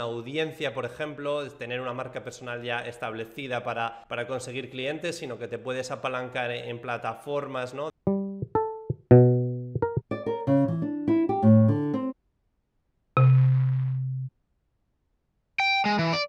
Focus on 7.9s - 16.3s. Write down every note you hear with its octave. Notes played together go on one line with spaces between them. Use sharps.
G3
A4
B2
A#4
D5
A#4
C#3
E3
D4
E4
G4
A2
D3
C4
C3
G5
G#3
E3
D5